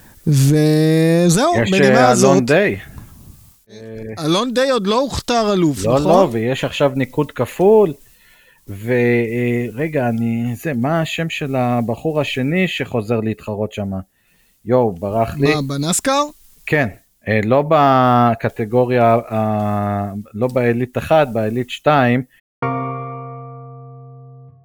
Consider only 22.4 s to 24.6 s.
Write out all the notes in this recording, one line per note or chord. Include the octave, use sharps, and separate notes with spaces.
C3 A#4 F5 C#6 D6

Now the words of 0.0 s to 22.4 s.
וזהו, בנימה הזאת... יש אלון דיי. אלון די עוד לא הוכתר אלוף, לא, נכון? לא, ויש עכשיו ניקוד כפול. ורגע, אני... זה, מה השם של הבחור השני שחוזר להתחרות שם? יואו, ברח לי. מה, בנסקר? כן, אה, לא בקטגוריה, אה, לא בעילית 1, בעילית 2,